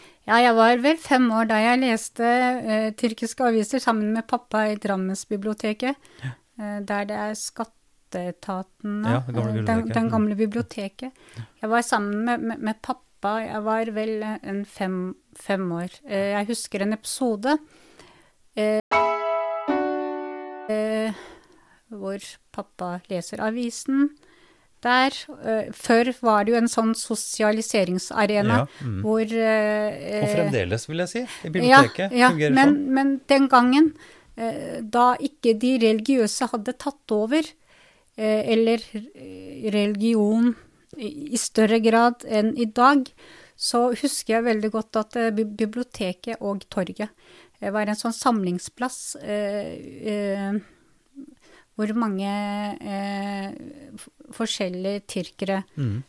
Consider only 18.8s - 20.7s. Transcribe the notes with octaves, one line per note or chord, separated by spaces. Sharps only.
G#4 E5 B5 E6 C#7
D4 F#4